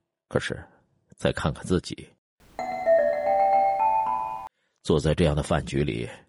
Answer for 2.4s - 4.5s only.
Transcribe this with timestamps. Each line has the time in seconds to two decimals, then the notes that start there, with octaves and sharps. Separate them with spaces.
2.59 F#5
2.72 F#5
2.86 E5
2.99 D5
3.13 F#5
3.26 G5
3.40 G5
3.53 G5
3.79 A5
4.06 B5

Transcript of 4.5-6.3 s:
坐在这样的饭局里，